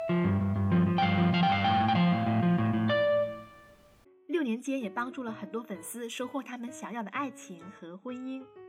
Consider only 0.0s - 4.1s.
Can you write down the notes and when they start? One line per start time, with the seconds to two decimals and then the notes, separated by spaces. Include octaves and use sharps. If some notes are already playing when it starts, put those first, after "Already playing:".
Already playing: E5
0.09 F3
0.24 G2
0.41 G2
0.56 G2
0.72 F3
0.87 F3
0.98 G5
1.02 G2 F5
1.18 F3
1.33 F3 F5
1.43 G5
1.49 G2 F5
1.64 A2 G5
1.80 A2
1.88 G5
1.95 F3 F5
2.11 A2
2.26 A2
2.43 F3
2.58 A2
2.74 A2
2.89 D5